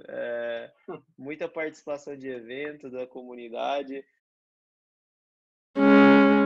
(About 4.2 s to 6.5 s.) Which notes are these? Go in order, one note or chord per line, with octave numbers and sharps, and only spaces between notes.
G#3 C#4